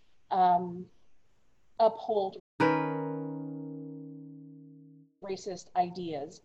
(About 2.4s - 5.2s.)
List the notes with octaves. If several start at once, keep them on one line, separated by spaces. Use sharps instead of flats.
D#3 C#4 A#4 B4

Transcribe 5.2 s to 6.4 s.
racist ideas